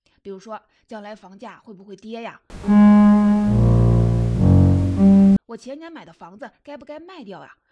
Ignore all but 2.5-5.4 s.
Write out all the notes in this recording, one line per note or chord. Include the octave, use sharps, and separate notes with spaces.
G#3
A#1
F#1
G3